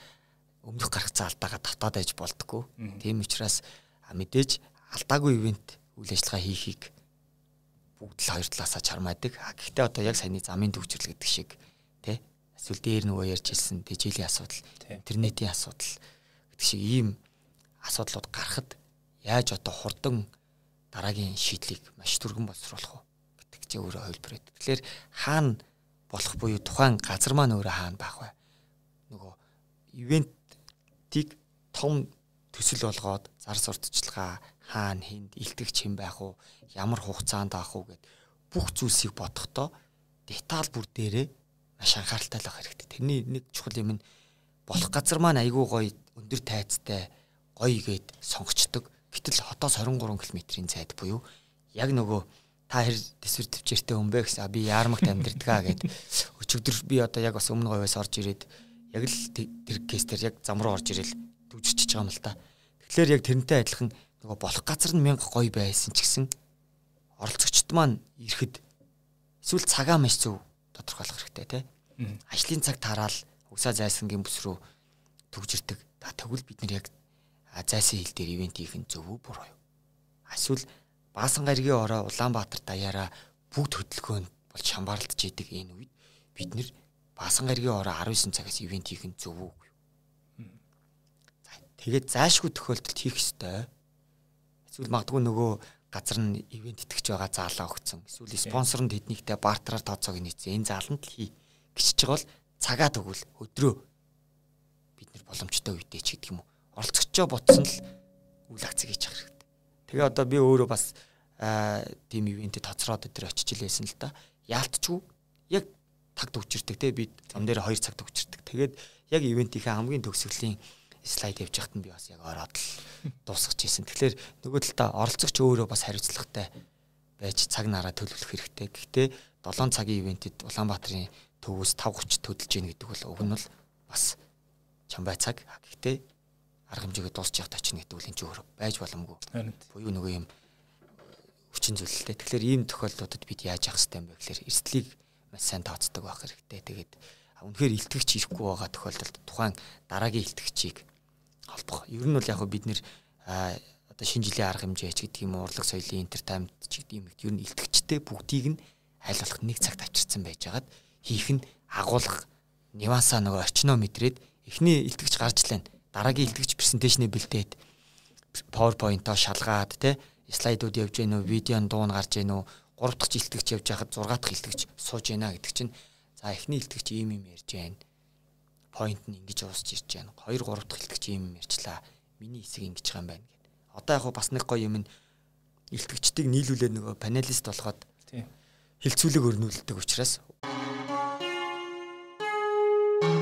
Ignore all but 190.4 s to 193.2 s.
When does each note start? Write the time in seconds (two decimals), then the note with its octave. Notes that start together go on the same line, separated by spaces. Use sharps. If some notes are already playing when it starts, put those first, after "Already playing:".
190.43 B2
190.88 C#4
191.20 F4
192.20 G#4
193.01 D#3